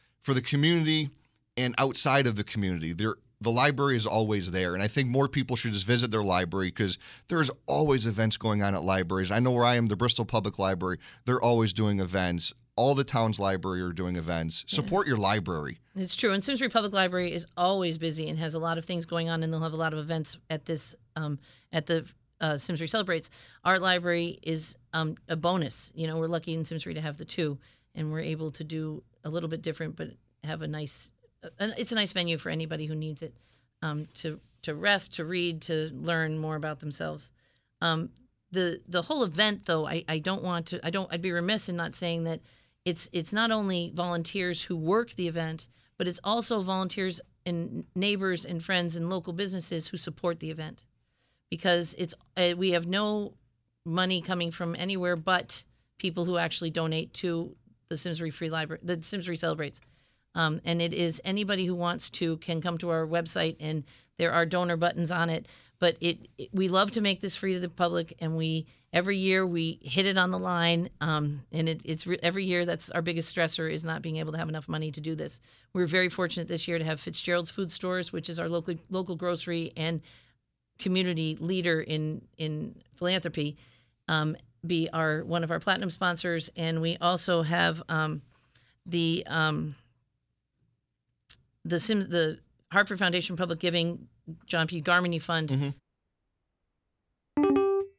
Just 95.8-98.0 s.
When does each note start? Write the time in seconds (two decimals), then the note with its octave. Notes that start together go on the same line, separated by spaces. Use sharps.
97.37 D4
97.43 G4
97.50 C#4
97.56 G4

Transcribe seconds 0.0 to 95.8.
for the community and outside of the community. There the library is always there and I think more people should just visit their library because there's always events going on at libraries. I know where I am, the Bristol Public Library, they're always doing events. All the town's library are doing events. Support your library. It's true. And Simsbury Public Library is always busy and has a lot of things going on, and they'll have a lot of events at this um, at the uh, Simsbury Celebrates. Art Library is um, a bonus. You know, we're lucky in Simsbury to have the two, and we're able to do a little bit different, but have a nice. It's a nice venue for anybody who needs it um, to to rest, to read, to learn more about themselves. Um, the the whole event, though, I, I don't want to. I don't. I'd be remiss in not saying that it's it's not only volunteers who work the event, but it's also volunteers and neighbors and friends and local businesses who support the event, because it's uh, we have no money coming from anywhere but people who actually donate to the Simsbury Free Library, the Simsbury Celebrates. Um, and it is anybody who wants to can come to our website and there are donor buttons on it. But it, it- we love to make this free to the public, and we every year we hit it on the line. Um, and it, it's re- every year that's our biggest stressor is not being able to have enough money to do this. We're very fortunate this year to have Fitzgerald's Food Stores, which is our local local grocery and community leader in in philanthropy, um, be our one of our platinum sponsors, and we also have um, the um, the the Hartford Foundation Public Giving, John P. Garmany Fund, Mm-hmm.